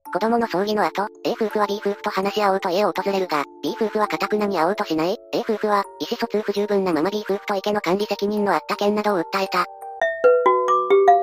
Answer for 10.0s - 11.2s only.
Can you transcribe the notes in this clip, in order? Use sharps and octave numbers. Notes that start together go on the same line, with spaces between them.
E5
B4
F#4
D6
G4
F5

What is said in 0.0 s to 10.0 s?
子供の葬儀の後、A 夫婦は B 夫婦と話し合おうと家を訪れるが、B 夫婦は堅くなに会おうとしない。A 夫婦は、意思疎通不十分なまま B 夫婦と池の管理責任のあった件などを訴えた。